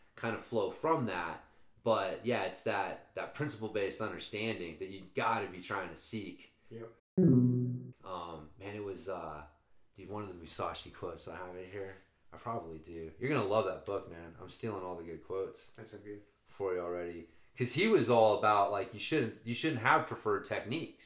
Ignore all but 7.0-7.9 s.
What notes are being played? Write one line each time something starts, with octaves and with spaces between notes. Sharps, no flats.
F#3
E3
C3
B2